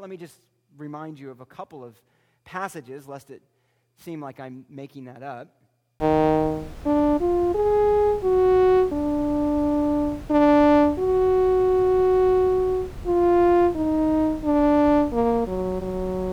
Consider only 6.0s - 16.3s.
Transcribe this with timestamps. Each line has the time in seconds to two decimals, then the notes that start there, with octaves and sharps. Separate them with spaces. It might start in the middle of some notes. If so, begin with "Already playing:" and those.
Already playing: D#3
6.86 D4
7.20 F4
7.55 G#4
8.24 F#4
8.93 D4
10.31 D4
10.99 F#4
13.07 F4
13.76 D#4
14.44 D4
15.13 A#3
15.47 F#3
15.82 F#3